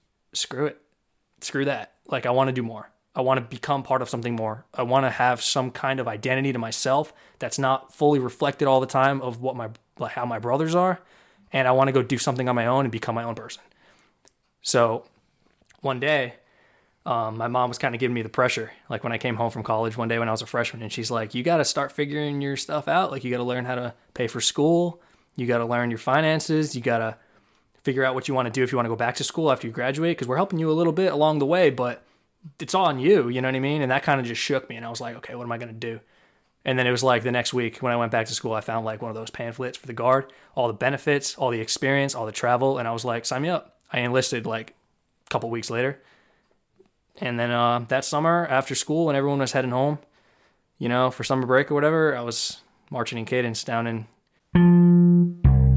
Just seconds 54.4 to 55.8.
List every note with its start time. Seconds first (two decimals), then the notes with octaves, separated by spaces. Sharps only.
54.55 F3
55.44 C2